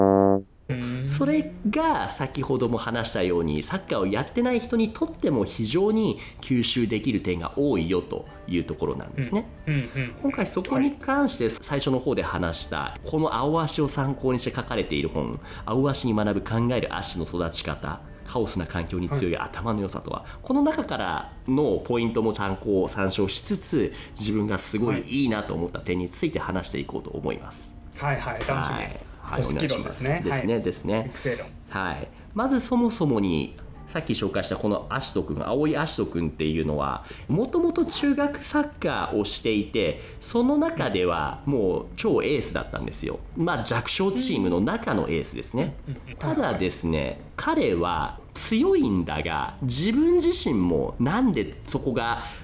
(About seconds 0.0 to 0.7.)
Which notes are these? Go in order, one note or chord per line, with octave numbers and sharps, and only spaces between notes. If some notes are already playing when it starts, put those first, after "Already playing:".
Already playing: G2